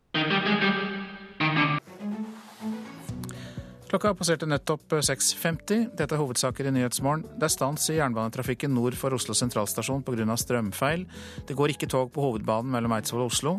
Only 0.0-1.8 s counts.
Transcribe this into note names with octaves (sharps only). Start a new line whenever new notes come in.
D#3
G3
G#3
G3
D#3
D3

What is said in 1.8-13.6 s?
Klokka passerte nettopp 6.50. Dette er hovedsaker i Nyhetsmorgen. Det er stans i jernbanetrafikken nord for Oslo sentralstasjon pga. strømfeil. Det går ikke tog på hovedbanen mellom Eidsvoll og Oslo.